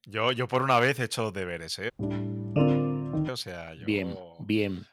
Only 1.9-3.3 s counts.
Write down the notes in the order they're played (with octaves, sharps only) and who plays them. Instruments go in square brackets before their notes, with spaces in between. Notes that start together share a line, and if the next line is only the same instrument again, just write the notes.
[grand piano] A2 G3 D4
[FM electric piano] D3 [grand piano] C4 F4 A#4 D5
[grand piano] D#3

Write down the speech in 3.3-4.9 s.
O sea, yo, Bien, bien.